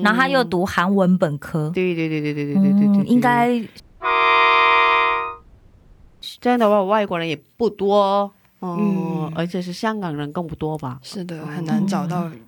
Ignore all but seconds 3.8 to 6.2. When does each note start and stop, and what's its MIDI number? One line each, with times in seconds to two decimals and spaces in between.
4.03 5.36 64
4.03 5.36 66
4.03 5.36 70
4.03 5.36 84
4.03 5.36 86
4.03 5.36 87